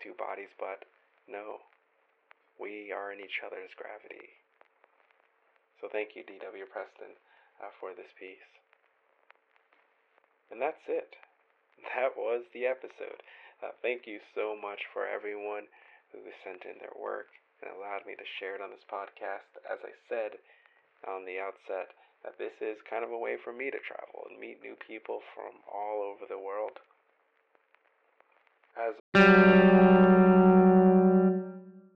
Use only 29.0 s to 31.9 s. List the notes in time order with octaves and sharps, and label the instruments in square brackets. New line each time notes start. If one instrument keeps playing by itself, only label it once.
[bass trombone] F#3 [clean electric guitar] G3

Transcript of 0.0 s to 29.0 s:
two bodies, but no, we are in each other's gravity. So thank you, D.W. Preston, uh, for this piece. And that's it. That was the episode. Uh, thank you so much for everyone who sent in their work and allowed me to share it on this podcast. As I said on the outset, that this is kind of a way for me to travel and meet new people from all over the world. As